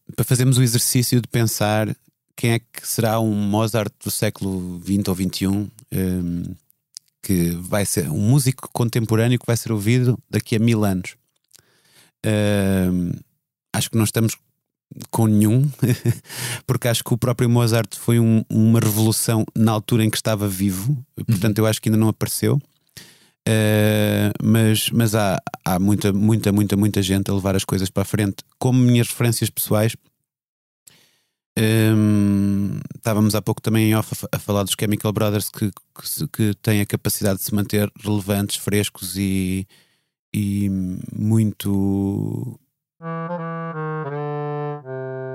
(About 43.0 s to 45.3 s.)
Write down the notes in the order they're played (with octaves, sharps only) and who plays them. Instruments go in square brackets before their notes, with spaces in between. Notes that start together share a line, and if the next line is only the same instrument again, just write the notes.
[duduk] E3
F3
E3
D#3
C#3
D3
C3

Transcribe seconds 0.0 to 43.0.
para fazermos o exercício de pensar quem é que será um Mozart do século XX ou XXI hum, que vai ser um músico contemporâneo que vai ser ouvido daqui a mil anos. Hum, acho que não estamos com nenhum, porque acho que o próprio Mozart foi um- uma revolução na altura em que estava vivo, portanto eu acho que ainda não apareceu. Uh, mas mas há, há muita, muita, muita, muita gente a levar as coisas para a frente. Como minhas referências pessoais, um, estávamos há pouco também em off a, a falar dos Chemical Brothers que, que, que têm a capacidade de se manter relevantes, frescos e, e muito,